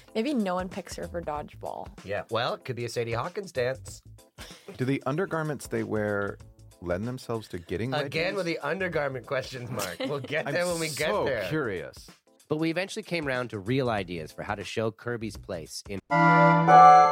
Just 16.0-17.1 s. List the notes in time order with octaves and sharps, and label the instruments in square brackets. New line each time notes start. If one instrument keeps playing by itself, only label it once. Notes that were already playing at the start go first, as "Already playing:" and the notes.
[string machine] E3 D5 [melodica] D4 F5 B5
[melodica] A4 D6 [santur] C5 D5 G#5 [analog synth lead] F#5 [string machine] C7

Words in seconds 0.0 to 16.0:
Maybe no one picks her for dodgeball. Yeah. Well, it could be a Sadie Hawkins dance. Do the undergarments they wear lend themselves to getting Again wedgies? with the undergarment question mark. We'll get I'm there when we get so there. curious. But we eventually came round to real ideas for how to show Kirby's place in